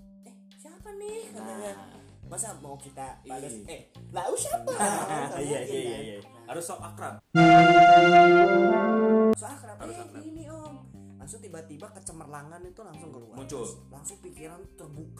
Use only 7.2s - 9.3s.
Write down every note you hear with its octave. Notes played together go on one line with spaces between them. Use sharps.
E3 F5
F3
F3
F3
G3
A3
A3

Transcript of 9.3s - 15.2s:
so akrab. Harus eh akrab. ini om langsung tiba-tiba kecemerlangan itu langsung keluar. Muncul. langsung pikiran terbuka.